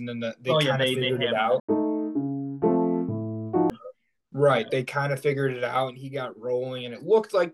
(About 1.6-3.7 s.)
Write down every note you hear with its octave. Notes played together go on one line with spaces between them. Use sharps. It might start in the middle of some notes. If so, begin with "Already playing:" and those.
A3 D#4
C#3
F3 A3 C4
A2
F3 D#4 F#4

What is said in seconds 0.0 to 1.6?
and then the, they oh, kind of yeah, figured it out.